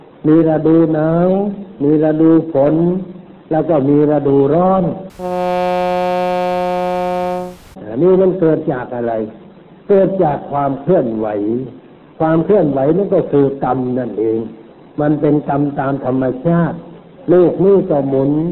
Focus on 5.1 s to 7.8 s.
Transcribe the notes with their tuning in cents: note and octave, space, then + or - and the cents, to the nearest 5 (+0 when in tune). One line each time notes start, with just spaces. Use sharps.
F#3 -45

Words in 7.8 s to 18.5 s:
นี่มันเกิดจากอะไรเกิดจากความเคลื่อนไหวความเคลื่อนไหวนั่นก็คือกรรมนั่นเองมันเป็นกรรมตามธรรมชาติโลกนี้ก็หมุน